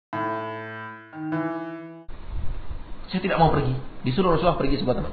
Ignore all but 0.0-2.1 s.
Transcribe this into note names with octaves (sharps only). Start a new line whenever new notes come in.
A2
D#3
E3